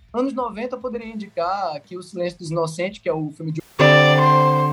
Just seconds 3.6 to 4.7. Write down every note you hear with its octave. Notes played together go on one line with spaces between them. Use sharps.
D3 C4 G4 D5
C5